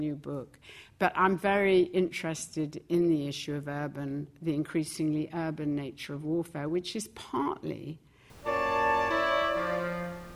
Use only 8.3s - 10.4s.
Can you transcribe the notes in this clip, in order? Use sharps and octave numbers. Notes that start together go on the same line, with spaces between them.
F#2 A#2 C#5 D5 A5
E4
F3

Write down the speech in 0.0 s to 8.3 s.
new book, but I'm very interested in the issue of urban, the increasingly urban nature of warfare, which is partly